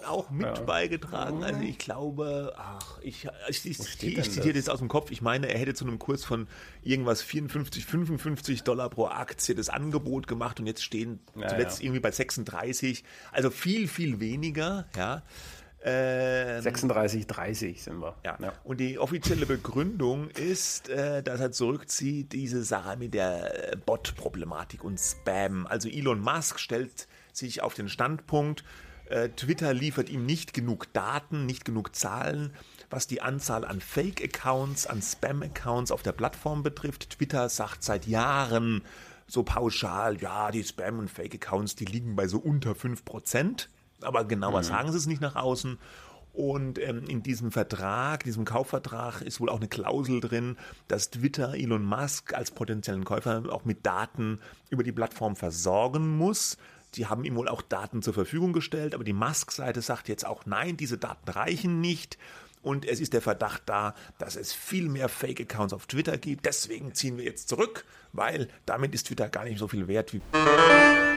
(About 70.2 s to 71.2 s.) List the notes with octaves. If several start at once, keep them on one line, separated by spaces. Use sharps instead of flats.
D#3
D3
E3
D4